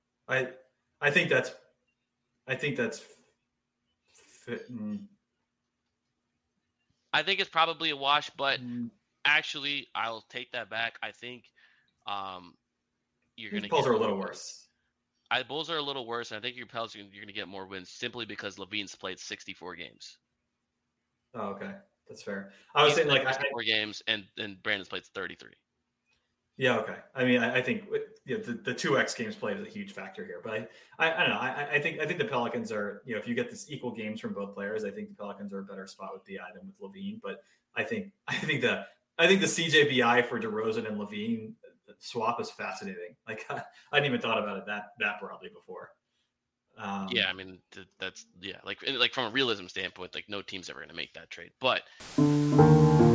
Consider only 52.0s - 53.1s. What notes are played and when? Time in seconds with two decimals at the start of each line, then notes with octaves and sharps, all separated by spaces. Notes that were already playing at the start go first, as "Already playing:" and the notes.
52.18 D3
52.52 D3
52.58 D#2 D#3
52.99 A#2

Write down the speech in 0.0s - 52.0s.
I I think that's I think that's fit, mm, I think it's probably a wash, but mm, actually, I'll take that back. I think um, you're going to Bulls are a little worse. I, Bulls are a little worse, and I think your Pels you're going to get more wins simply because LaVine's played 64 games. Oh, okay. That's fair. I was He's saying like I, 64 games, and and Brandon's played 33. Yeah, okay. I mean, I, I think yeah, the the two X games played is a huge factor here, but I, I, I don't know. I, I think I think the Pelicans are you know if you get this equal games from both players, I think the Pelicans are a better spot with Bi than with LaVine. But I think I think the I think the CJBI for DeRozan and LaVine swap is fascinating. Like I hadn't even thought about it that that broadly before. Um, yeah, I mean th- that's yeah, like like from a realism standpoint, like no team's ever going to make that trade. But